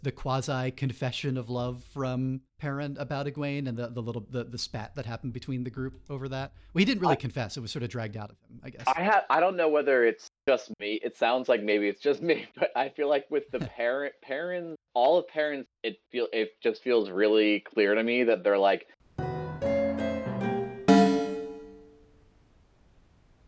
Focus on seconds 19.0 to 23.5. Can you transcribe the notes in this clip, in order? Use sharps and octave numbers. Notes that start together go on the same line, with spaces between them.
F2 C3 D#3 F#4 B4
F2 A3 C#4 C#5 F5
D#4 C5 E5
B2 G3 G#3
A#3 G4
G3 C#4 D4 A4 F5